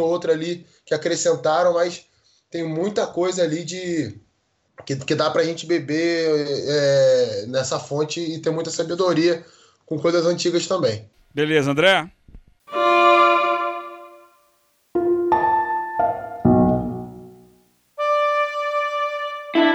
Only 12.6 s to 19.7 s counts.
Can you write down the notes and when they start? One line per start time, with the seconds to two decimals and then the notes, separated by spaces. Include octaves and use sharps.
12.72 F4 D5
14.95 F4
15.32 A5
15.99 F5
16.45 B1
17.98 D5
19.55 D4 E4